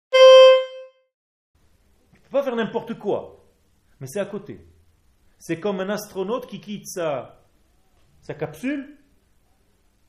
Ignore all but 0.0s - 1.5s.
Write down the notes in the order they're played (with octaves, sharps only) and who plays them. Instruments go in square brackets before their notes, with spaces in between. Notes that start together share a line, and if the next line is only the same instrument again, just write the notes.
[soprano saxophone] C5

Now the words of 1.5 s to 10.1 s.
Ne pas faire n'importe quoi. Mais c'est à côté. C'est comme un astronaute qui quitte sa, sa capsule